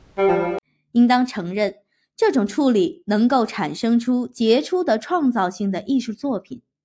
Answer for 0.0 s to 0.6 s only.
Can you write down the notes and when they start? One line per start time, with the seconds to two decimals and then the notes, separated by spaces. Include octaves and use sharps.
0.18 G3
0.28 F3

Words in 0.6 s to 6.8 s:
应当承认，这种处理能够产生出杰出的创造性的艺术作品，